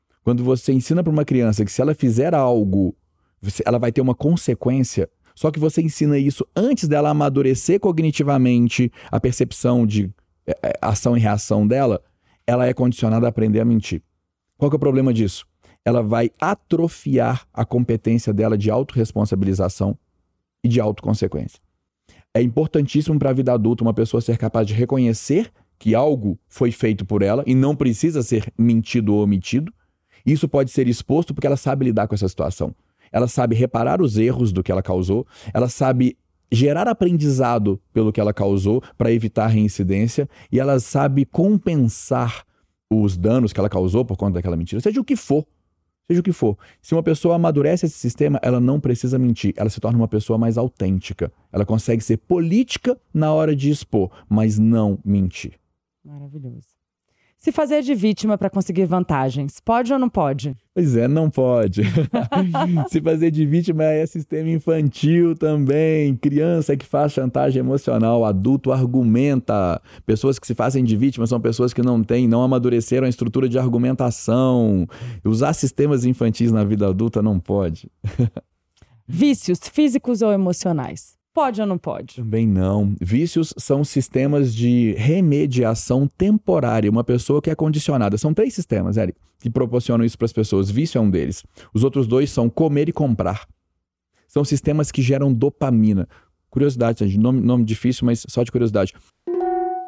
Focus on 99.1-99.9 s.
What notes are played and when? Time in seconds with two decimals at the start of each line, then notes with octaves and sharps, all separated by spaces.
99.27 F4
99.34 F#4
99.41 F#5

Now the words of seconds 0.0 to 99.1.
Quando você ensina para uma criança que se ela fizer algo, ela vai ter uma consequência, só que você ensina isso antes dela amadurecer cognitivamente a percepção de é, é, ação e reação dela, ela é condicionada a aprender a mentir. Qual que é o problema disso? Ela vai atrofiar a competência dela de autorresponsabilização e de autoconsequência. É importantíssimo para a vida adulta uma pessoa ser capaz de reconhecer que algo foi feito por ela e não precisa ser mentido ou omitido. Isso pode ser exposto porque ela sabe lidar com essa situação ela sabe reparar os erros do que ela causou, ela sabe gerar aprendizado pelo que ela causou para evitar reincidência e ela sabe compensar os danos que ela causou por conta daquela mentira, seja o que for. Seja o que for. Se uma pessoa amadurece esse sistema, ela não precisa mentir. Ela se torna uma pessoa mais autêntica. Ela consegue ser política na hora de expor, mas não mentir. Maravilhoso. Se fazer de vítima para conseguir vantagens, pode ou não pode? Pois é, não pode. Se fazer de vítima é sistema infantil também. Criança que faz chantagem emocional, adulto argumenta. Pessoas que se fazem de vítima são pessoas que não têm, não amadureceram a estrutura de argumentação. Usar sistemas infantis na vida adulta não pode. Vícios físicos ou emocionais? Pode ou não pode? Também não. Vícios são sistemas de remediação temporária. Uma pessoa que é condicionada. São três sistemas, Eric, que proporcionam isso para as pessoas. Vício é um deles. Os outros dois são comer e comprar. São sistemas que geram dopamina. Curiosidade, gente, nome, nome difícil, mas só de curiosidade.